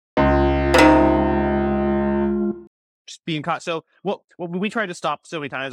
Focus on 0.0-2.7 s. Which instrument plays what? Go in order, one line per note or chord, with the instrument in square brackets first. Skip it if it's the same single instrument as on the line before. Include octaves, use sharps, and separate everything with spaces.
[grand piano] C#2 [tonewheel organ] G#3 F4
[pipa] C3 D#3